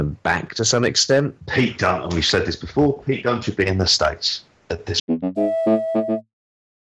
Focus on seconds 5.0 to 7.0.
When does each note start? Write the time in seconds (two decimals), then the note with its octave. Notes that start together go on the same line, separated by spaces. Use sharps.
5.08 E2
5.22 F#2
5.37 G#2 E5
5.66 A2
5.94 A2
6.09 A2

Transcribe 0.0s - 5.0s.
them back to some extent. Pete Dunne, and we've said this before, Pete Dunne should be in the States at this